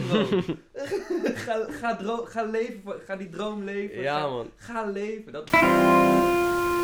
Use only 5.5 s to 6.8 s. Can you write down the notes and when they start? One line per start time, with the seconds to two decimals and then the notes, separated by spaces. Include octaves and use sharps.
5.54 E4
5.62 E3 G3 C4 F4